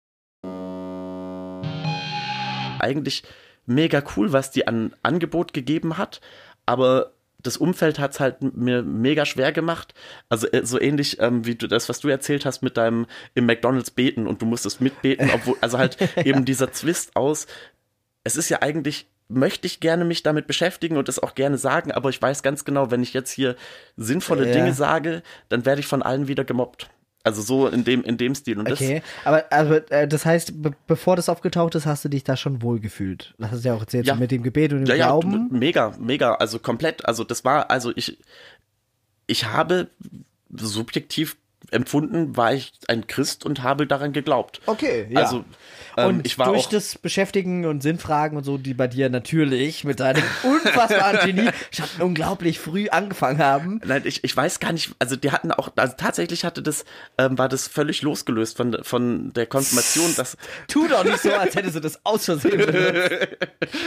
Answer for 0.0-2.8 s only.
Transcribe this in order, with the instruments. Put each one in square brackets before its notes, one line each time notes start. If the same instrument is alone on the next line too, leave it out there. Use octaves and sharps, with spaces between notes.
[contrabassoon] F#2
[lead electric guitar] D#3
C2 G#5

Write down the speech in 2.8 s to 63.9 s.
eigentlich mega cool, was die an Angebot gegeben hat. Aber das Umfeld hat's halt mir mega schwer gemacht. Also äh, so ähnlich ähm, wie du das, was du erzählt hast mit deinem im McDonalds beten und du musstest mitbeten, obwohl, also halt eben dieser Zwist aus, es ist ja eigentlich, möchte ich gerne mich damit beschäftigen und das auch gerne sagen, aber ich weiß ganz genau, wenn ich jetzt hier sinnvolle Ja. Dinge sage, dann werde ich von allen wieder gemobbt. Also so in dem, in dem Stil. Und das, Okay, aber also, äh, das heißt, be bevor das aufgetaucht ist, hast du dich da schon wohl gefühlt. Das hast du ja auch erzählt, Ja. mit dem Gebet und dem ja, ja, Glauben. mega, mega, also komplett, also das war, also ich, ich habe subjektiv empfunden, war ich ein Christ und habe daran geglaubt. Okay, ja. Also ähm, und ich war durch das Beschäftigen und Sinnfragen und so, die bei dir natürlich mit deinem unfassbaren Genie schon unglaublich früh angefangen haben. Nein, ich, ich weiß gar nicht, also die hatten auch, also tatsächlich hatte das, ähm, war das völlig losgelöst von, von der Konfirmation, das Tu doch nicht so, als hättest du das aus Versehen benutzt.